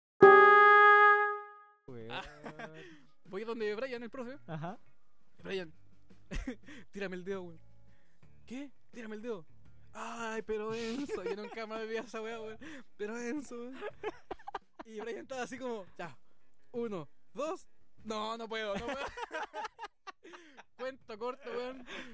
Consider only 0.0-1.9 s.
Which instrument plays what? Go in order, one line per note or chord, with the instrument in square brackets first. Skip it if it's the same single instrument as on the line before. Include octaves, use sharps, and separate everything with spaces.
[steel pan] G4 [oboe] G#4